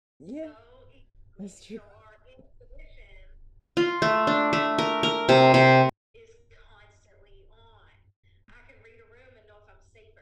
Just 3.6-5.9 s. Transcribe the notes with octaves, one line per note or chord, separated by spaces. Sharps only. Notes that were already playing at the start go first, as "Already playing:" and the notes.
F4
A3
D4
A3
A#4
A#4
C3
C3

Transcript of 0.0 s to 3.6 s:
Yeah, so that's true. So our intuition